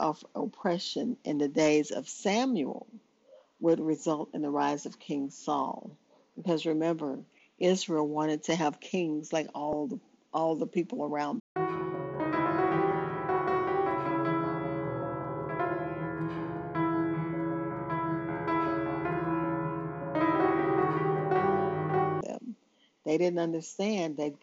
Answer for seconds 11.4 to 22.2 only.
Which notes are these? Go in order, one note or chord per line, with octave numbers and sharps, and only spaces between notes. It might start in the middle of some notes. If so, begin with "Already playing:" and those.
E3 F#4
D2
C#3
D2
D#4
D2 E4
F4
D2
F#4
E3 G4
D2
D2
D2 F#4
D2 F#4
D2 G4
C#3 E4
C#3 E4
E3 E4
D#2
C#3
E1
C#3
D#2
D#2
E4
D#2 F4
D#2
E3
E3
C#2
C#2
E3 E4
C#2
E3
C#3
C#3
C#2
E3 E4
E3
C#2
D#2 E4
C#3
D#2
E3 F4
E3
C#3
E3
E3
C#3
D#4
D#2 E4
G4
D#2 F#4
C#3 G4
D#3 F#4
D#3 G4
G#1 G4
F#4
G2 G4
G#1
D#3
G4
D#3 F#4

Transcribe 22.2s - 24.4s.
them. They didn't understand that